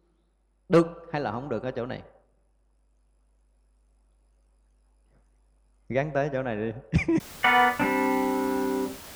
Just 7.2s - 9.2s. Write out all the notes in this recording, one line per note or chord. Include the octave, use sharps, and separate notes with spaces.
B3 A#4 B4 D5 F#5
G3 C4 D4